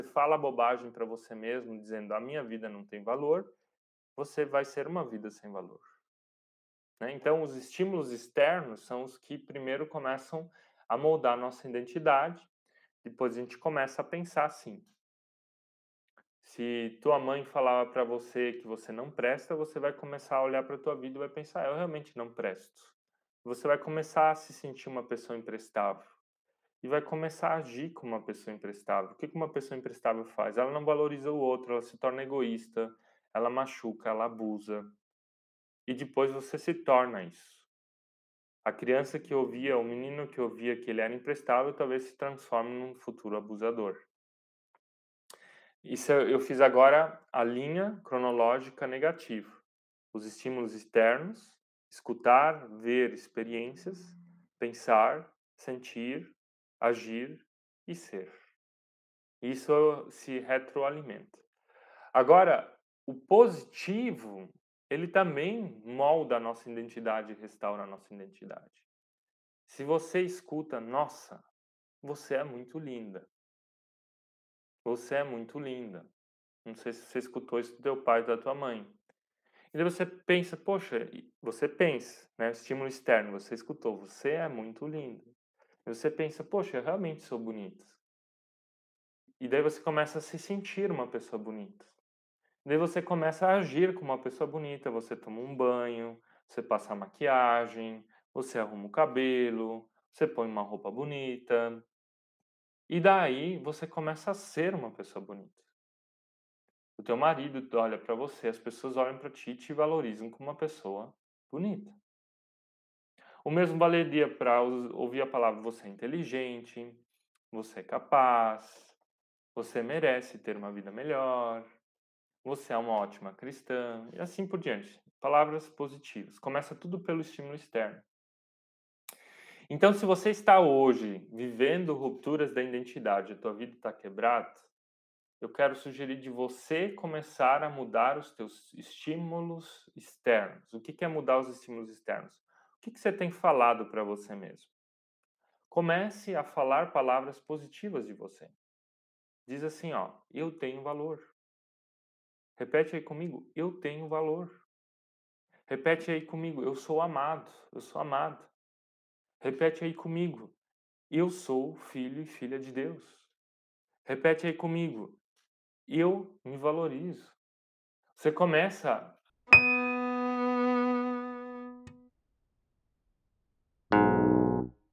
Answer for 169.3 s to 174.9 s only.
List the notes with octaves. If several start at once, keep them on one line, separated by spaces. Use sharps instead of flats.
B3 D#7
B1 G#2